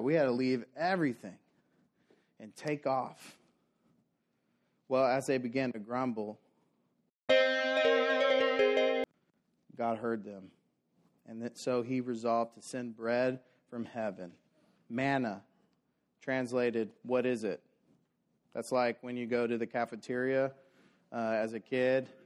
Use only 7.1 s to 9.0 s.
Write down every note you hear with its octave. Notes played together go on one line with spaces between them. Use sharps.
C4 C5 D#5
D#5
A#4 C#5
D#5
C#5
C5
A#4
G#4 C5
C5 D#5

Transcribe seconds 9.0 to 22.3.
God heard them. And so he resolved to send bread from heaven. Manna, translated, what is it? That's like when you go to the cafeteria uh, as a kid